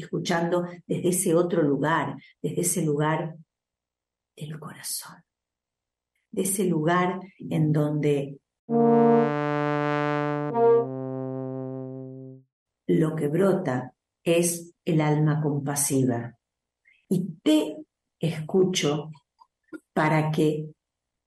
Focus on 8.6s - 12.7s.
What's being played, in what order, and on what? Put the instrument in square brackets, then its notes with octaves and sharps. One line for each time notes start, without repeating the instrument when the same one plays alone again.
[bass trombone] D3 [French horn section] A#3
[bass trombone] C3 [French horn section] A#3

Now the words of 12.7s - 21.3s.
lo que brota es el alma compasiva. Y te escucho para que